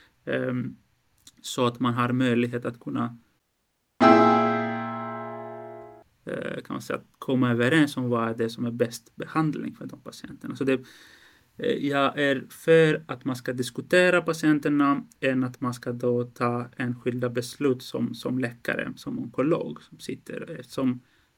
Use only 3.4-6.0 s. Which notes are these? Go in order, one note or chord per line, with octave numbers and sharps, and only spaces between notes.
A#2 E4 G#4 G5 E6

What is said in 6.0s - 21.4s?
eh, kan man säga, komma överens om vad är det som är bäst behandling för de patienterna. Så det, Eh, jag är för att man ska diskutera patienterna än att man ska då ta enskilda beslut som, som läkare, som onkolog som sitter. Eh, som